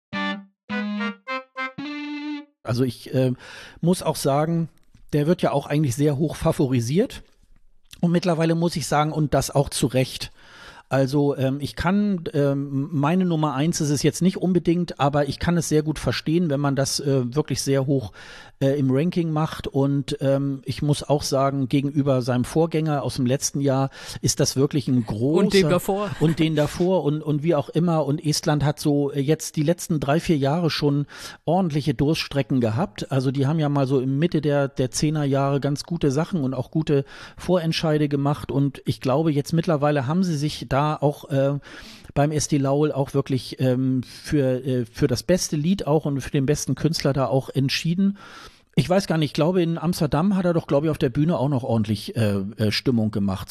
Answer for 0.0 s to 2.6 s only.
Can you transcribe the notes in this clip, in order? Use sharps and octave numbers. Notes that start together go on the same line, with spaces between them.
G3 D4 D5
G#3 B3 B4
A#3 A#4
C4 C5
C4 C5
C#4
D4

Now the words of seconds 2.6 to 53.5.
Also ich äh, muss auch sagen, der wird ja auch eigentlich sehr hoch favorisiert. Und mittlerweile muss ich sagen, und das auch zu Recht. Also ähm, ich kann, ähm, meine Nummer eins ist es jetzt nicht unbedingt, aber ich kann es sehr gut verstehen, wenn man das äh, wirklich sehr hoch äh, im Ranking macht. Und ähm, ich muss auch sagen, gegenüber seinem Vorgänger aus dem letzten Jahr ist das wirklich ein großer. Und den davor. Und den davor und, und wie auch immer. Und Estland hat so äh, jetzt die letzten drei, vier Jahre schon ordentliche Durststrecken gehabt. Also die haben ja mal so im Mitte der, der Zehnerjahre ganz gute Sachen und auch gute Vorentscheide gemacht. Und ich glaube, jetzt mittlerweile haben sie sich da auch äh, beim SD Laul auch wirklich ähm, für, äh, für das beste Lied auch und für den besten Künstler da auch entschieden. Ich weiß gar nicht, ich glaube, in Amsterdam hat er doch, glaube ich, auf der Bühne auch noch ordentlich äh, äh, Stimmung gemacht.